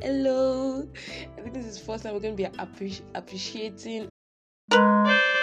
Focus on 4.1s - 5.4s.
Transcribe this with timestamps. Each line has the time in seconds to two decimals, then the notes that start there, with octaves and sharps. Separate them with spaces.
4.71 G#3 A#4 B4
5.06 C5 D5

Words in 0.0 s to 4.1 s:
hello. I think this is first time we're going to be appreci- appreciating